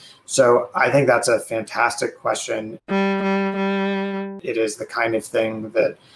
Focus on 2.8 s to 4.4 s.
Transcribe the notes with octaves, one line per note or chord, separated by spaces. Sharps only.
G3
G3
G3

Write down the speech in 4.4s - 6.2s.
It is the kind of thing that